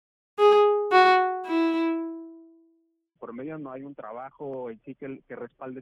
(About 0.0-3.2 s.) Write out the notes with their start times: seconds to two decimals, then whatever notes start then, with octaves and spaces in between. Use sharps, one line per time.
0.39 G#4
0.92 F#4
1.46 E4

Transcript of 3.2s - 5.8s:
por medio no hay un trabajo en sí que, que respalde